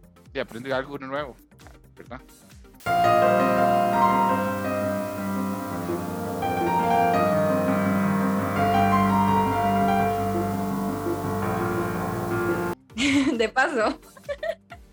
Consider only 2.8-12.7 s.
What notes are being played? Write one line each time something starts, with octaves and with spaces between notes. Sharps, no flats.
A#1 F5
A#2 D#5
G3 C5
C4 D#5
A#1 F5
A#2
G3 A#5
C6
C4 A#5
G2 C5
G3
C4 D#5
G2
G2
G3
C4
G2
F2
F3
A#3
F2
F2 G5
F3 G5
A#5
A#3 F5
G5
F2
G2 D#5
D#3
C4
G2
G2
D#3
C4
G2
G1 F5
G2 G5
G3 C6
G1 A#5
G1 A#5
G2
F5
G3
F5
G1
G5
G1 F5
G2
F3
G1
G1
G2
F3
G1
A#1
A#2
F3
A#1
A#1
A#2
F3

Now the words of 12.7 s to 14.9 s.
De paso.